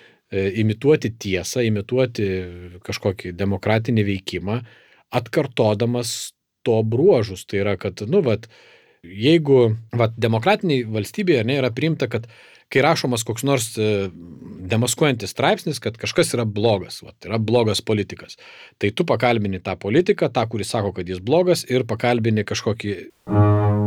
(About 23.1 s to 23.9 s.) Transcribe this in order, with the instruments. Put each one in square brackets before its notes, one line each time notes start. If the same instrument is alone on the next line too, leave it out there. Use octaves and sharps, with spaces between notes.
[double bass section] G#2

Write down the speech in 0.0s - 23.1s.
imituoti tiesą, imituoti kažkokį demokratinį veikimą, atkartodamas to bruožus. Tai yra, kad, nu, vat, jeigu vat, demokratiniai valstybėje ne, yra priimta, kad kai rašomas koks nors e, demaskuojantis straipsnis, kad kažkas yra blogas, vat, yra blogas politikas, tai tu pakalbini tą politiką, tą, kuris sako, kad jis blogas ir pakalbini kažkokį